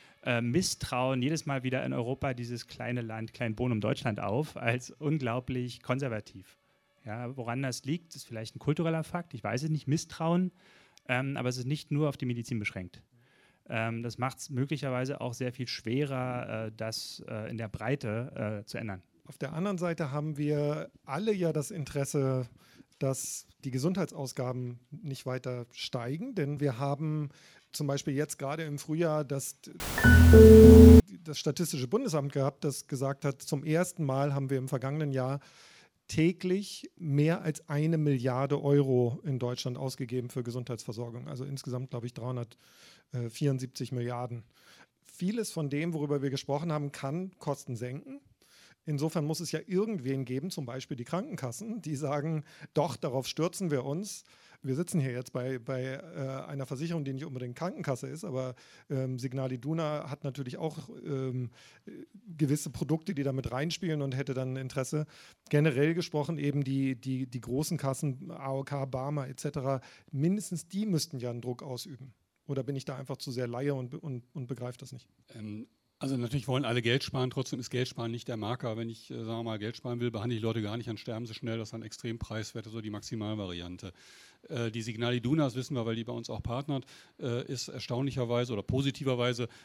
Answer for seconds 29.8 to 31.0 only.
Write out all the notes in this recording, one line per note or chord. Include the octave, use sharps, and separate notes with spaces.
A6
E1 F#6
A3
E2